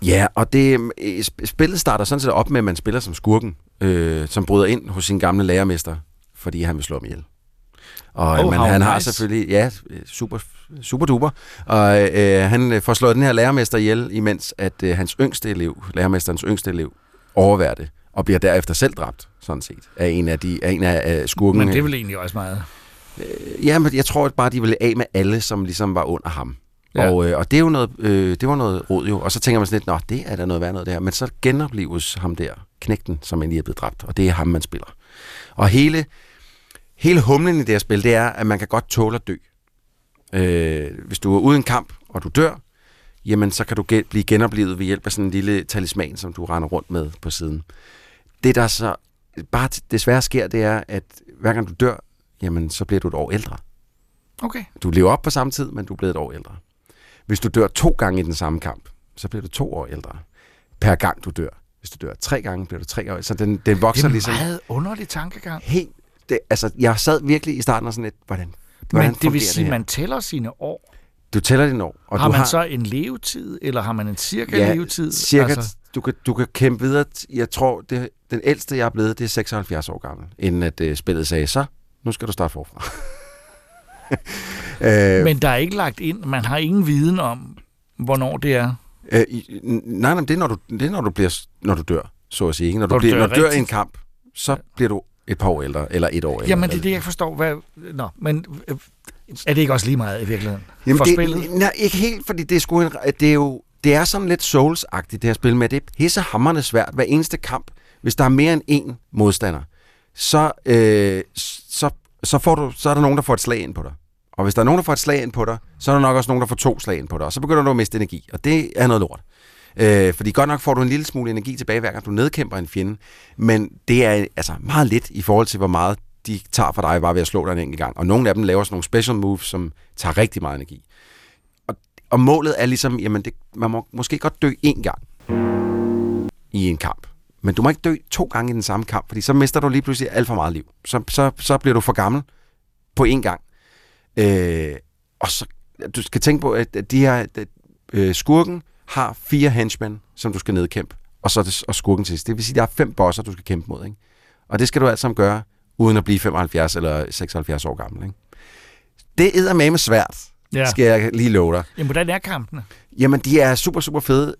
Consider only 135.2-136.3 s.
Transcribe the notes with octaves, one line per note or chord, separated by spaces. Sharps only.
G2 A#2 D#3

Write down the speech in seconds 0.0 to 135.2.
Ja, og det, øh, sp- spillet starter sådan set op med, at man spiller som skurken, øh, som bryder ind hos sin gamle lærermester, fordi han vil slå ham ihjel. Og Oh, men han har nice. selvfølgelig, ja, super, super duper, og øh, han øh, får slået den her lærermester ihjel, imens at øh, hans yngste elev, lærermesterens yngste elev, overværer det, og bliver derefter selv dræbt, sådan set, af en af, de, af, en af, af skurken. Men det er vel egentlig også meget... Ja, men jeg tror bare, de ville af med alle, som ligesom var under ham. Ja. Og, øh, og det er jo noget, øh, det var noget råd jo. Og så tænker man sådan lidt, nå, det er da noget værd noget der. Men så genopleves ham der, knægten, som lige er blevet dræbt. Og det er ham, man spiller. Og hele, hele humlen i det her spil, det er, at man kan godt tåle at dø. Øh, hvis du er uden kamp, og du dør, jamen så kan du ge- blive genoplevet ved hjælp af sådan en lille talisman, som du render rundt med på siden. Det, der så bare desværre sker, det er, at hver gang du dør, jamen så bliver du et år ældre. Okay. Du lever op på samme tid, men du er blevet et år ældre. Hvis du dør to gange i den samme kamp, så bliver du to år ældre. Per gang du dør. Hvis du dør tre gange, bliver du tre år. Så den, den vokser Det er ligesom meget underlig tankegang. helt... Det, altså, jeg sad virkelig i starten og sådan lidt, hvordan, hvordan Men det vil sige, her? man tæller sine år. Du tæller dine år. Og har du man har, så en levetid, eller har man en cirka ja, levetid? Cirka, Altså, du, kan, du kan kæmpe videre. Jeg tror, det, den ældste, jeg er blevet, det er 76 år gammel. Inden at uh, spillet sagde, så nu skal du starte forfra. øh, men der er ikke lagt ind, man har ingen viden om, hvornår det er. Øh, nej, nej, det er, når du, det er, når du, bliver, når du dør, så at sige. Ikke? Når, du Når du bliver, dør når du dør i en kamp, så bliver du et par år ældre, eller et år ældre. Jamen, det er det, jeg forstår. Hvad, nå, men øh, er det ikke også lige meget i virkeligheden? Jamen, for det, spillet? Nej, ikke helt, fordi det er, sgu en, det er jo det er sådan lidt Souls-agtigt, det her spil med, det er pissehammerende svært. Hver eneste kamp, hvis der er mere end én modstander, så, øh, så, så, får du, så er der nogen, der får et slag ind på dig. Og hvis der er nogen, der får et slag ind på dig, så er der nok også nogen, der får to slag ind på dig. Og så begynder du at miste energi, og det er noget lort. Øh, fordi godt nok får du en lille smule energi tilbage, hver gang du nedkæmper en fjende, men det er altså meget lidt i forhold til, hvor meget de tager fra dig bare ved at slå dig en enkelt gang. Og nogle af dem laver sådan nogle special moves, som tager rigtig meget energi. Og, og målet er ligesom, jamen det, man må måske godt dø én gang